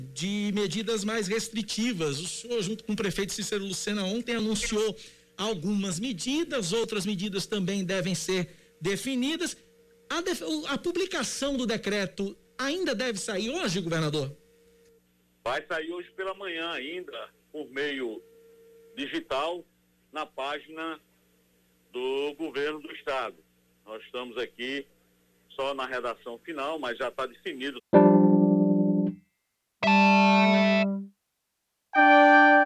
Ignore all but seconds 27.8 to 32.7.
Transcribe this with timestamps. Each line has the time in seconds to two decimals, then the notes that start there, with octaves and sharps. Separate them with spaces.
27.93 F3 G3 D4
29.84 G3 E5 A5
31.95 D4 D5 G5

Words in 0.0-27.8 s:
de medidas mais restritivas, o senhor, junto com o prefeito Cícero Lucena, ontem anunciou algumas medidas, outras medidas também devem ser definidas. A, def... a publicação do decreto ainda deve sair hoje, governador? Vai sair hoje pela manhã ainda, por meio digital, na página do governo do estado. Nós estamos aqui só na redação final, mas já está definido